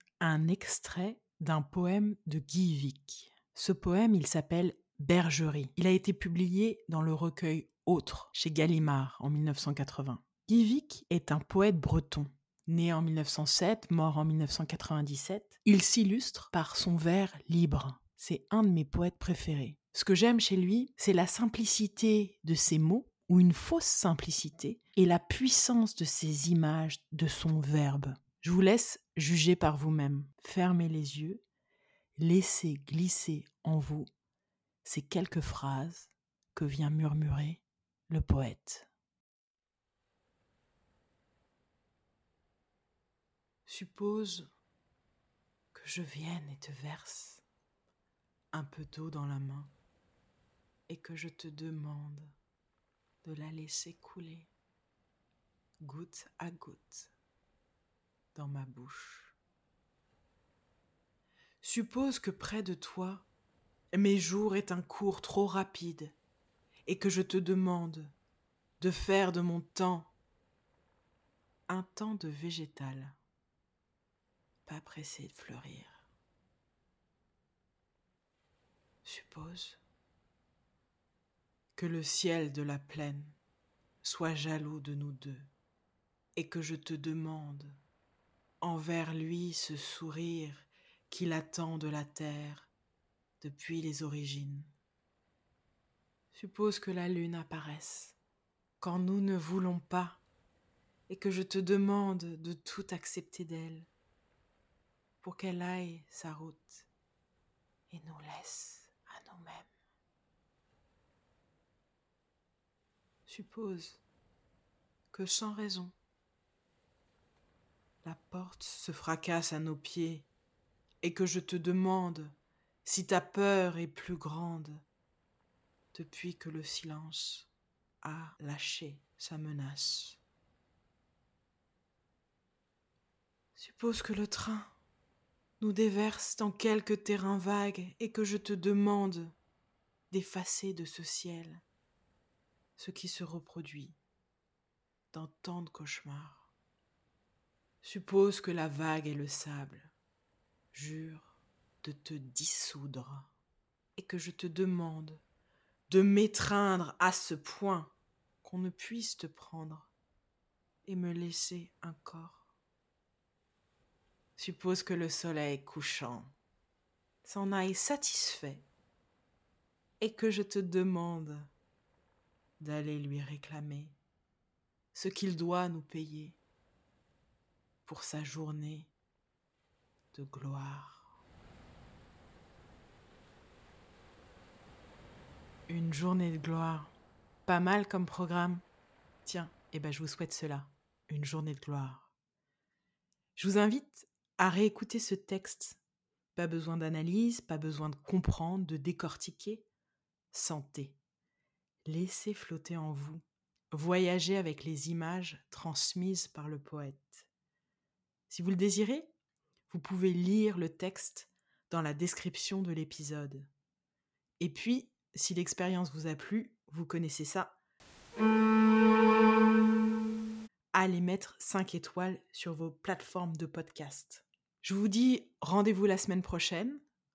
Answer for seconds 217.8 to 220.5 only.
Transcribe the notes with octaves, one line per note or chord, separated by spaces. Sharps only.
A3 A#4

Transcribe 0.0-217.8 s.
un extrait d'un poème de Guy Vic. Ce poème, il s'appelle Bergerie. Il a été publié dans le recueil Autre chez Gallimard en 1980. Guy est un poète breton. Né en 1907, mort en 1997, il s'illustre par son vers libre. C'est un de mes poètes préférés. Ce que j'aime chez lui, c'est la simplicité de ses mots, ou une fausse simplicité, et la puissance de ses images, de son verbe. Je vous laisse juger par vous-même. Fermez les yeux, laissez glisser en vous ces quelques phrases que vient murmurer le poète. Suppose que je vienne et te verse un peu d'eau dans la main et que je te demande de la laisser couler goutte à goutte dans ma bouche. Suppose que près de toi, mes jours est un cours trop rapide et que je te demande de faire de mon temps un temps de végétal, pas pressé de fleurir. Suppose que le ciel de la plaine soit jaloux de nous deux et que je te demande envers lui ce sourire qu'il attend de la terre depuis les origines. Suppose que la lune apparaisse quand nous ne voulons pas et que je te demande de tout accepter d'elle pour qu'elle aille sa route et nous laisse à nous-mêmes. Suppose que sans raison, la porte se fracasse à nos pieds et que je te demande si ta peur est plus grande depuis que le silence a lâché sa menace. Suppose que le train nous déverse dans quelque terrain vague et que je te demande d'effacer de ce ciel ce qui se reproduit dans tant de cauchemars. Suppose que la vague est le sable. Jure de te dissoudre et que je te demande de m'étreindre à ce point qu'on ne puisse te prendre et me laisser un corps. Suppose que le soleil couchant s'en aille satisfait et que je te demande d'aller lui réclamer ce qu'il doit nous payer pour sa journée de gloire. Une journée de gloire. Pas mal comme programme. Tiens, eh ben je vous souhaite cela. une journée de gloire. Je vous invite à réécouter ce texte. Pas besoin d'analyse, pas besoin de comprendre, de décortiquer. Sentez. Laissez flotter en vous. Voyagez avec les images transmises par le poète. Si vous le désirez, vous pouvez lire le texte dans la description de l'épisode. Et puis, si l'expérience vous a plu, vous connaissez ça,